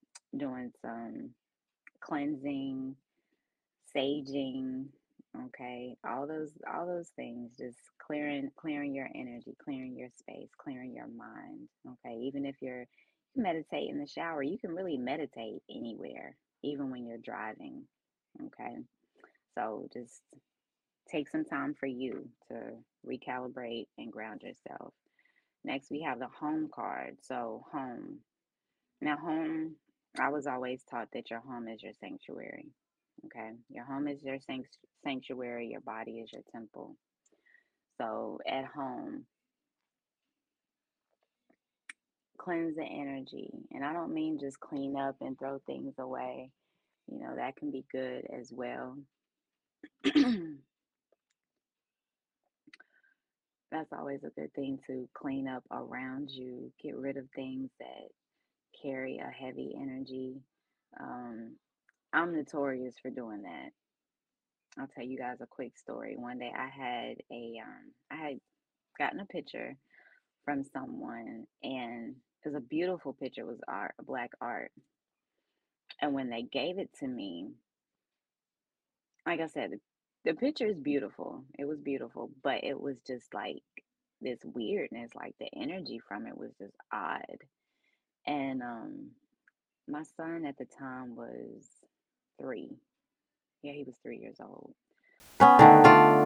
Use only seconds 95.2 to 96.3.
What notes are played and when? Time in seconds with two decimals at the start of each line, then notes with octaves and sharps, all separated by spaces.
95.40 B3 C#4 B4
95.59 D3 D#3 A3
95.84 A3 F4 D5 F5